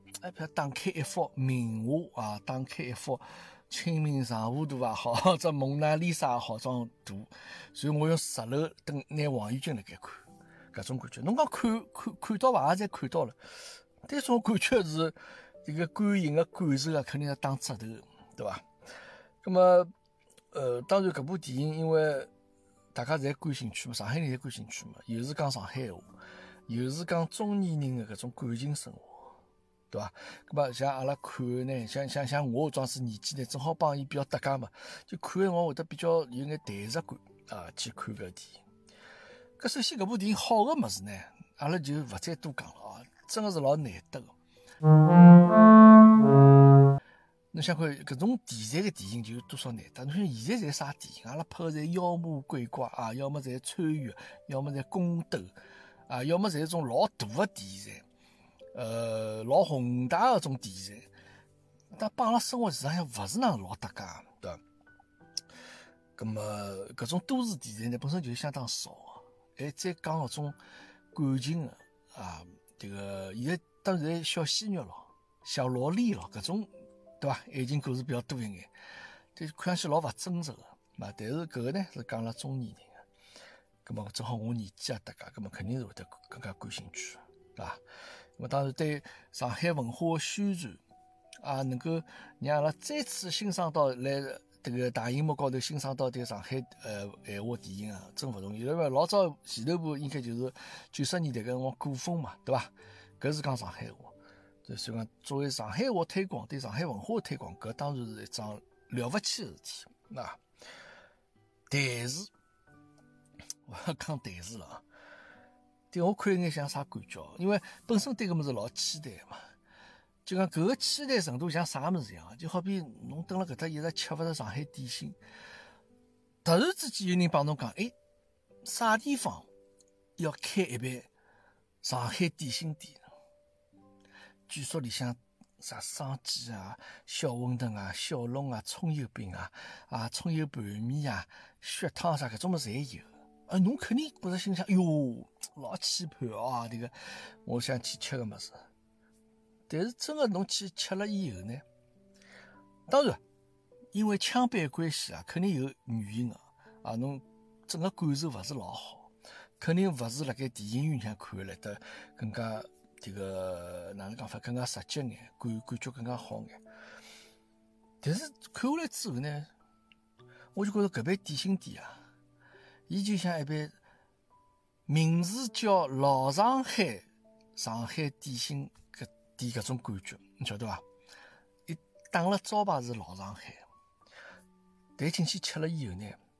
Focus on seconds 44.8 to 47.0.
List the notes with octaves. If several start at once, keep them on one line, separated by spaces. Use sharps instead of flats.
D#3
F3
A3
C#3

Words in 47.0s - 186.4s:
侬想看搿种题材个电影就有多少难得？侬想现在侪啥电影？阿拉拍个侪妖魔鬼怪啊，要么侪穿越，要么侪宫斗啊，要么侪种老大个题材，呃，老宏大个种题材。但帮阿拉生活实际上勿是哪能老搭界，对伐？咁么搿种都市题材呢，本身就相当少个，还再讲搿种感情个啊，这个现在当然小鲜肉咯、小萝莉咯，搿种对伐？爱情故事比较多一眼，就看上去老勿真实个嘛。但是搿个呢是讲了中年人个，咁么正好我年纪也搭界，咁么肯定是会得更加感兴趣，对伐？咁么当然对上海文化宣传。啊，能够让阿拉再次欣赏到来这个大荧幕高头欣赏到这个上海呃闲话电影啊，真勿容易。因为老早前头部应该就是九十年代个辰光古风嘛，对伐？搿是讲上海话，就所以讲作为上海话推广，对上海文化推广，搿当然是一桩了不起的事体。那但是我要讲但是了啊，对我看一眼像啥感觉？因为本身对搿物事老期待嘛。就讲搿个期待程度像啥物事一样，就好比侬蹲辣搿搭一直吃勿着上海点心，突然之间有人帮侬讲，哎，啥地方要开一爿上海点心店？据说里向啥生煎啊、小馄饨啊、小笼啊、葱油饼啊、啊葱油拌面啊、血汤啥搿种物事侪有。啊，侬肯定觉着心想，哟，老期盼啊！这个我想去吃个物事。但是真的侬去吃了以后呢？当然，因为枪版关系啊，肯定有原因啊。啊，侬整个感受勿是老好，肯定勿是辣盖电影院里向看来得更加这个哪能讲法，更加直接眼，感感觉更加好眼。但是看下来之后呢，我就觉着搿爿点心店啊，伊就像一爿名字叫老上海上海点心搿。点搿种感觉，你晓得伐？一打了招牌是老上海，但进去吃了以后呢，